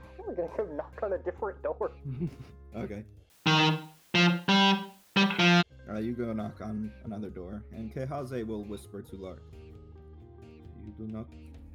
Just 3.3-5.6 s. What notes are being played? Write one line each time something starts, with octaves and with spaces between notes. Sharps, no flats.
D#3
F3
G3
G3
F3